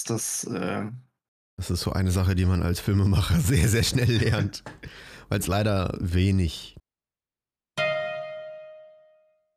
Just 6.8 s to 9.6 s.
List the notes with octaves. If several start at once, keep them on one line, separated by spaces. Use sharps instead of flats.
D#5 F5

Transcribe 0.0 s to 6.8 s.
das, äh Das ist so eine Sache, die man als Filmemacher sehr, sehr schnell lernt. Weil es leider wenig